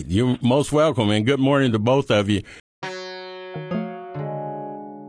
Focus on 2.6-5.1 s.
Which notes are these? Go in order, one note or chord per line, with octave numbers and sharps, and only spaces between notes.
F#3
D#3 F5
F3 A3 C#5 F5 D#6
D3 G#3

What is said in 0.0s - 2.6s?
You're most welcome, and good morning to both of you.